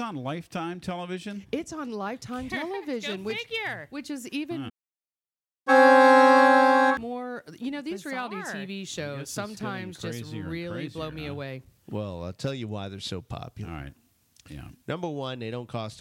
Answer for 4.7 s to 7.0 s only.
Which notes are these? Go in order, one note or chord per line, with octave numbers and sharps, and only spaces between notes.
C4 C#4 C5 C#5 C#6